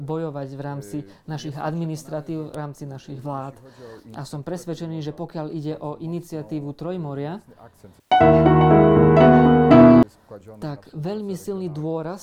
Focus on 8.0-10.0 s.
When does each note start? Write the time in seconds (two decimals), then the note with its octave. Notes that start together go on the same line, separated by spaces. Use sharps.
8.11 F#5
8.20 D#2 E4 E5
8.45 D#3 F#4 F#5
8.61 F#5
8.70 G#3 E4 E5
8.96 D#2
9.17 E5
9.20 B3 F#4 F#5
9.45 B3
9.70 B2 E4 E5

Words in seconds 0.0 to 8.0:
bojovať v rámci našich administratív, v rámci našich vlád. A som presvedčený, že pokiaľ ide o iniciatívu Trojmoria,